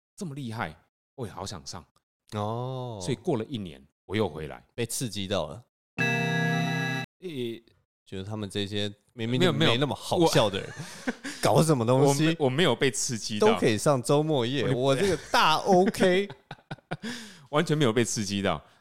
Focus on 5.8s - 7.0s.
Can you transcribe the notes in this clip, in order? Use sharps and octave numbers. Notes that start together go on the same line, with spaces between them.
C3 E3 A#3 G#6 B6 E7